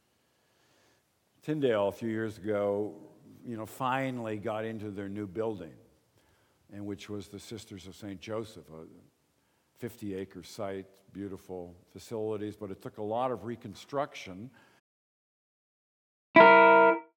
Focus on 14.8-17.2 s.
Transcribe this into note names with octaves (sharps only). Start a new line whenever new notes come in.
E4 A#4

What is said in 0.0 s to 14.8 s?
Tyndale, a few years ago, you know, finally got into their new building, and which was the Sisters of St. Joseph, 50 acre site, beautiful facilities, but it took a lot of reconstruction